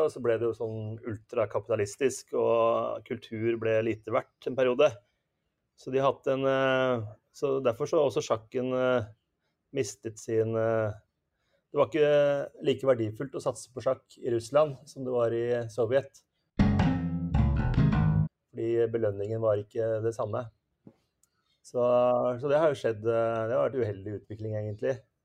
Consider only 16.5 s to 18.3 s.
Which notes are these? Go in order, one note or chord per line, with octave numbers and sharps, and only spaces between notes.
F#1 F#2 G#3
F2 E3 C4
C#2 A2
E1 D2
C3 D#3 G#3
G#1 D2 G2